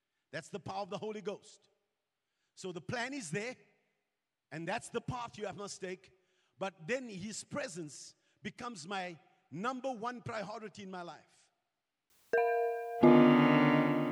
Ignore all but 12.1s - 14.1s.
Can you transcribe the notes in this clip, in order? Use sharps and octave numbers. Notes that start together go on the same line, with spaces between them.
A#4 F5
D3 D#3 B3 C#4 F4 D#5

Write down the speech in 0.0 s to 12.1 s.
That's the power of the Holy Ghost. So the plan is there, and that's the path you have must take. But then His presence becomes my number one priority in my life.